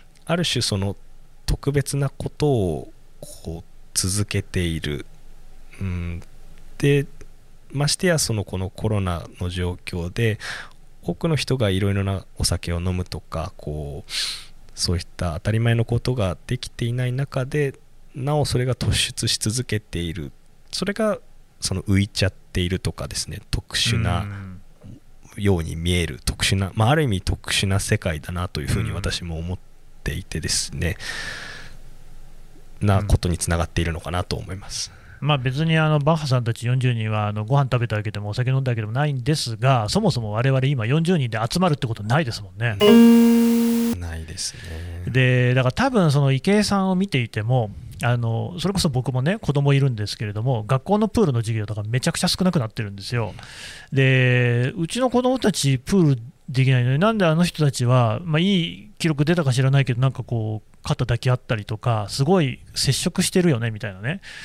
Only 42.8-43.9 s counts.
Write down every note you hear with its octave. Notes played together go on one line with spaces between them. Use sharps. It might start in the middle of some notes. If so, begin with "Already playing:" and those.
G#3
A#3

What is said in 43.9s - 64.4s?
ないですね。でだから多分その池江さんを見ていても、あのそれこそ僕もね、子供いるんですけれども、学校のプールの授業とかめちゃくちゃ少なくなってるんですよ。で、うちの子供たち、プールできないのに、なんであの人たちは、まあ、いい記録出たか知らないけど、なんかこう、肩抱き合ったりとか、すごい接触してるよねみたいなね、